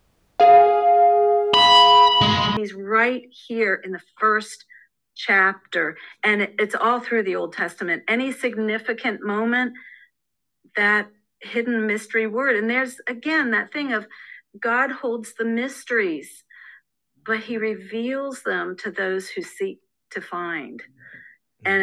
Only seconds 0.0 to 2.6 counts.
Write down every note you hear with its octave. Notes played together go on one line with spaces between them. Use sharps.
G#4 F5
B5
G#3